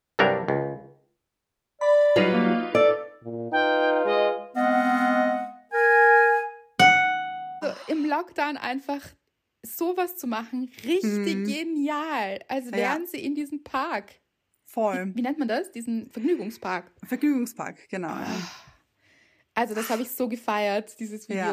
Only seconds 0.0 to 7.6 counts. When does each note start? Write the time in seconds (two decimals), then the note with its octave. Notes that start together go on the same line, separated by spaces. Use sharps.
0.19 C2 G2 F#3 G3 D4 A#4
0.48 C#2
1.81 D5 B5
2.16 F#3 G3 D#4 F4 B4
2.34 A#3
2.75 A4 D5
3.23 A#2
3.52 D#4 F4 B4 G5
4.05 G#3 D#5
4.56 G#3 B3 C4 D#5 F5 F#5
5.72 A#4 G#5
6.79 F#5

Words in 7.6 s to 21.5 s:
also im Lockdown einfach sowas zu machen, richtig genial. Als wären. Ja. sie in diesem Park. Voll. Wie nennt man das? Diesen Vergnügungspark. Vergnügungspark, genau. ja. Also das habe ich so gefeiert, dieses Video.